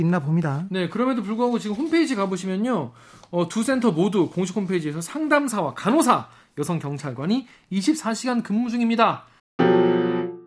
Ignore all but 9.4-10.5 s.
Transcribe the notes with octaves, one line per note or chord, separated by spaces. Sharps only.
B2 F3 F#3 G4 A4